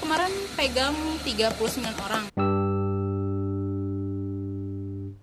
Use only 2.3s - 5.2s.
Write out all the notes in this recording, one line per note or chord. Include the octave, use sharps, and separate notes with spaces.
G2 D4 G4 E6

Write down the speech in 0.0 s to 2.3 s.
kemarin pegang 39 orang,